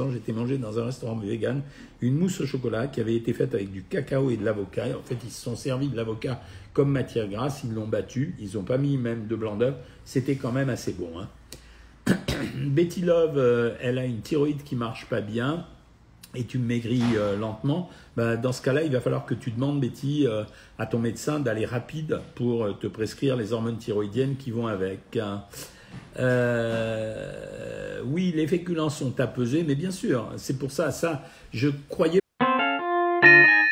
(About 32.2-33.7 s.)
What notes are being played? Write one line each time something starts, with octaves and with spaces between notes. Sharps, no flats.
B3 C4 C5
C#4 A4 F5
F4
D3 F4 A5 A6 A#6 D#7
D#4 G#5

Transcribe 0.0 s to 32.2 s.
ans. J'étais mangé dans un restaurant vegan une mousse au chocolat qui avait été faite avec du cacao et de l'avocat. En fait, ils se sont servis de l'avocat comme matière grasse. Ils l'ont battu. Ils n'ont pas mis même de blanc d'œuf. C'était quand même assez bon. Hein. Betty Love, euh, elle a une thyroïde qui marche pas bien et tu maigris euh, lentement, bah, dans ce cas-là, il va falloir que tu demandes, Betty, euh, à ton médecin d'aller rapide pour te prescrire les hormones thyroïdiennes qui vont avec. Hein. oui, les féculents sont à peser, mais bien sûr, c'est pour ça, ça, je croyais